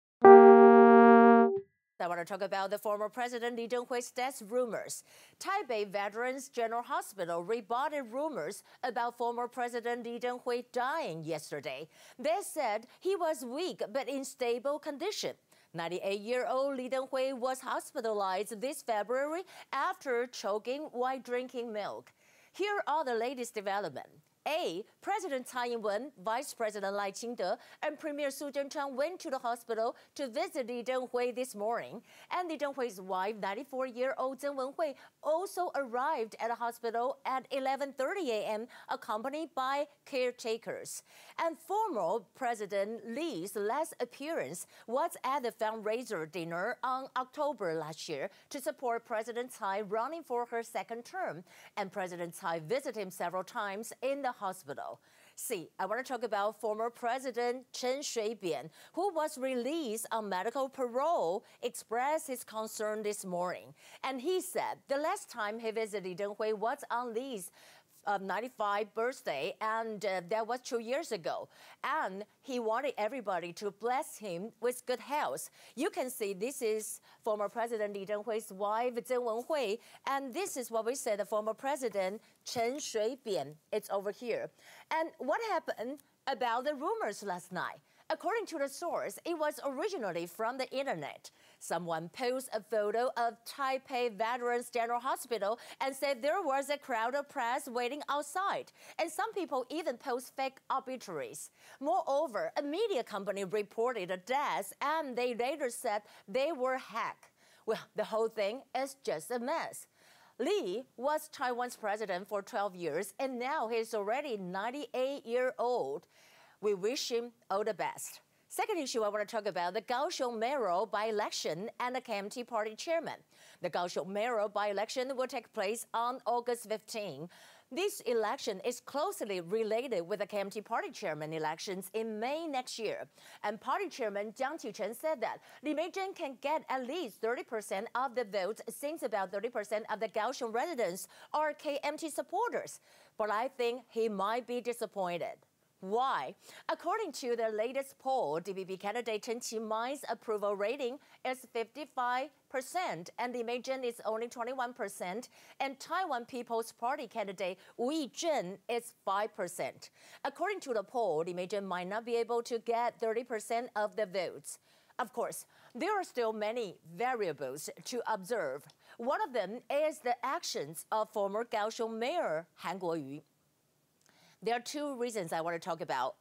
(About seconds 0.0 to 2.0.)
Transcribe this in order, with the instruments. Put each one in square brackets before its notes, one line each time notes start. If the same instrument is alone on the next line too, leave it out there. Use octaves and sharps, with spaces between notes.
[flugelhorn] A#3 [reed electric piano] G4